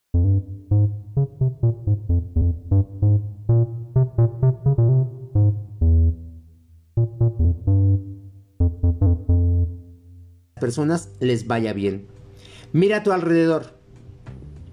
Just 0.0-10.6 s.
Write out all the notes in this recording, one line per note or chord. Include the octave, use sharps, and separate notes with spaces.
F2
G2
G#2
C#3
C3
A#2
G#2
F2
E2
F2
G2
G#2
A#2
C3
A#2
C3
C#3
A#2
C3
G#2
E2
A#2
A#2
E2
F2
G2
F2
F2
G2
F2
F2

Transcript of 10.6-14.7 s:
personas les vaya bien. Mira a tu alrededor.